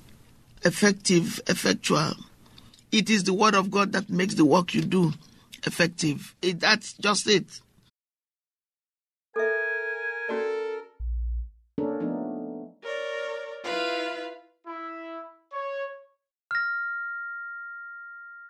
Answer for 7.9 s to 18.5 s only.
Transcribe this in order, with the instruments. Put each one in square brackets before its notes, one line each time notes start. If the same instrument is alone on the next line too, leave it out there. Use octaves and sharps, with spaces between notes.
[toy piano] A4 E5 [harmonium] A#4 [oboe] G#5
[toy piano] C#4 F#4 D5 [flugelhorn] A4
[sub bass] A#1
[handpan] A#3 C#4 D4 A4 A#4
F3 A3 B3 D4 D#4
[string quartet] A#4 C#5 D5
E4 F4 B4 F5
[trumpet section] E4
C#5
[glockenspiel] F6 A#6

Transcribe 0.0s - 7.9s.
effective, effectual. It is the word of God that makes the work you do effective. It, that's just it.